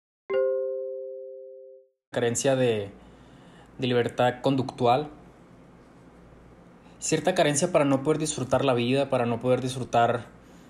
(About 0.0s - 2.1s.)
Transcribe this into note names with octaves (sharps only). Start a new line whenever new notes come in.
G4 C5